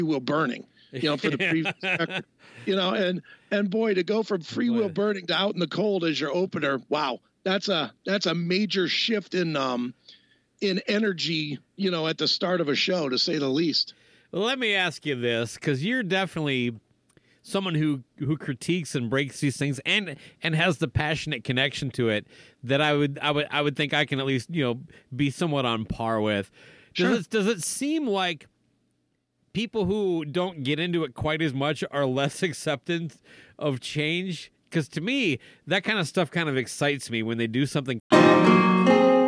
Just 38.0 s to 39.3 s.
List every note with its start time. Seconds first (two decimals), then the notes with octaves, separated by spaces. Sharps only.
38.12 A#2 E3 F3 G3 D#4 F4
38.45 F#3 A#3
38.86 C4 G#4